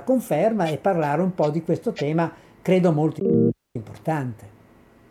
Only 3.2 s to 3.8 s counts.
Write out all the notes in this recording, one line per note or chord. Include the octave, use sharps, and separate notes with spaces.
A#2 E3 G3 A#3